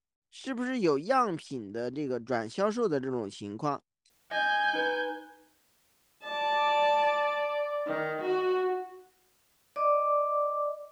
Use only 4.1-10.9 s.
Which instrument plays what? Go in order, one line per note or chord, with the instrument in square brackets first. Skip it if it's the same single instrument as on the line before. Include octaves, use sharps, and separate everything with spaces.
[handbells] D#5 [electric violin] G#5 G6
[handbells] D#4 B4
[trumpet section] D5 [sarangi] A5
[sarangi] D#3
F#4
[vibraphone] D5 D#5 D6